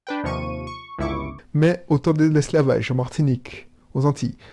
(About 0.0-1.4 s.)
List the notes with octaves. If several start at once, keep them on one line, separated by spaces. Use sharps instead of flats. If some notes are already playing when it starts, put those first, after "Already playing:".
D4 B4 G5
D#2 C3 F3 C#6 D#7
C#6
G1 C#2 E4 C#6 D6